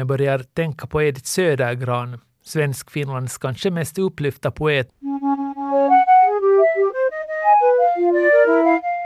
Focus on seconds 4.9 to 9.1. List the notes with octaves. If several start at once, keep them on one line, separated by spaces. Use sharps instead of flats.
C#4
C#4
C#4
C#4
C#5
F#5
F#5
G#4
G4
E5
G4
C5
D#5
D#5
G#5
B4
F5
F4
D5
A#4
E4
F5
F5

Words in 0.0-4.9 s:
jag börjar tänka på Edith Södergran, Svensk-Finlands kanske mest upplyfta poet